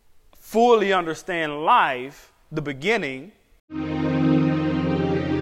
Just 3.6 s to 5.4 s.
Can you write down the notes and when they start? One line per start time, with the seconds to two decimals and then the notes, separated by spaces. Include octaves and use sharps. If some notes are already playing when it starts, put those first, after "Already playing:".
3.68 F2 D#3 C4 D#4
4.78 F2 C#3 D#4 G4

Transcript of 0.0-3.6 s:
fully understand life, the beginning,